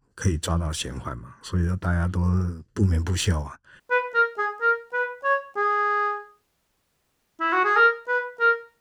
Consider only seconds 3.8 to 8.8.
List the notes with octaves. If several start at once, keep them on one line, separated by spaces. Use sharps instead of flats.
B4
A#4
G#4
A#4
B4
C#5
G#4
E4
F#4
G#4
A#4
B4
A#4